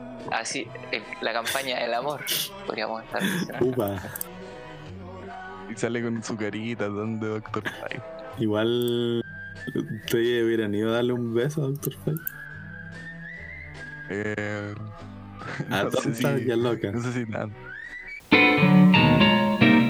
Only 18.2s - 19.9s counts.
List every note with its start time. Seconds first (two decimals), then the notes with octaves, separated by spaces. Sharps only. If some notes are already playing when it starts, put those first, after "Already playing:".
18.32 D4 F4 A4 B4 C5 F#5
18.58 D3 F#3
18.94 D#2 B2 D#3 G#3 A5 A#5
19.20 G#3 F4 C#5 A#5
19.61 C3 G3 A#3 D#4 A#4 E5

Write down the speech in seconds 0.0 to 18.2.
así eh, la campaña del amor podríamos estar diciendo. Upa. Y sale con su carita donde Dr. File. Igual. Ustedes hubieran ido a darle un beso a Dr. File. Eh, A no sé si- y a loca. No sé si tanto.